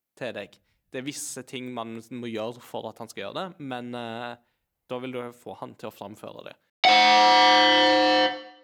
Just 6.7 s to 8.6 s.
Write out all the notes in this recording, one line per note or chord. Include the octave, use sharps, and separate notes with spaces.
C5 F#5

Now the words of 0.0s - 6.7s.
til deg. Det er visse ting man må gjøre for at han skal gjøre det, men uh, da vil du få han til å framføre det.